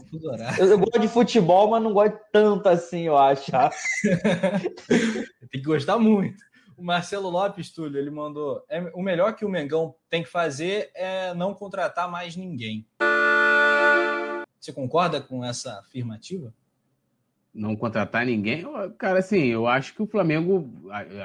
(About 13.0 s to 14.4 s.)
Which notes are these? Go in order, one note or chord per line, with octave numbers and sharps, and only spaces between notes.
A3 D4 F4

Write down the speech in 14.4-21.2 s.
Você concorda com essa afirmativa? Não contratar ninguém? Cara, assim, eu acho que o Flamengo, a,